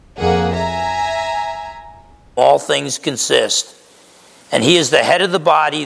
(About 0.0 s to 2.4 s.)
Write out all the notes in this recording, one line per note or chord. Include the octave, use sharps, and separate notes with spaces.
F2 A#3 G#4 F#5
E5 G#5 A#5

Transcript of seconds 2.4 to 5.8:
all things consist. And he is the head of the body,